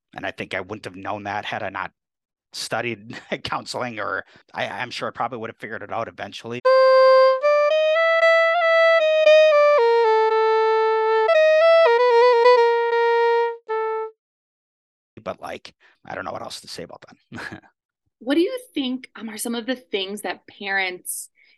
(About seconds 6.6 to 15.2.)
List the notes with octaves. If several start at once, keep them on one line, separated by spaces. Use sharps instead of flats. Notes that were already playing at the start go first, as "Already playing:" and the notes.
C5
D5
D#5
E5
E5
F5
E5
D#5
D#5
D5
A#4
A4
A4
E5
D#5
E5
A#4
B4
A#4
B4
A#4
B4
A#4
A#4
A4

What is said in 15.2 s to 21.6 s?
But like, I don't know what else to say about that. what do you think um, are some of the things that parents